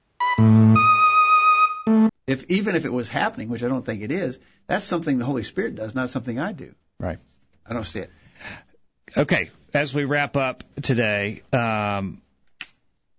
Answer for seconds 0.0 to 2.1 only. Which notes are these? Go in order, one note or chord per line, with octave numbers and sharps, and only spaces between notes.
B5
A2
D#6
A3